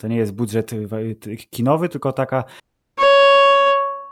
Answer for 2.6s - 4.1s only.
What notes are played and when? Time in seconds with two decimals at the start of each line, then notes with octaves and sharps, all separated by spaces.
2.99 C#5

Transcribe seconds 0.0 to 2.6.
To nie jest budżet kinowy, tylko taka